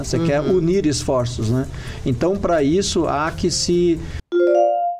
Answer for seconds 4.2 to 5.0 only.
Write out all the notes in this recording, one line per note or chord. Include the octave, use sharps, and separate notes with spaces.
F4
C5
D5
F5